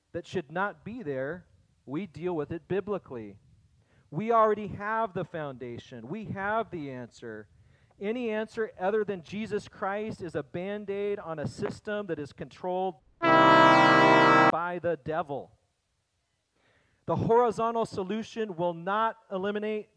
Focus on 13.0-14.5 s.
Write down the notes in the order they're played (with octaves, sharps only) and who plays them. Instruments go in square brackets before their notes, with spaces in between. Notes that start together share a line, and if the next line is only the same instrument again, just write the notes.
[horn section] C3 D#3 G3 A#3 E4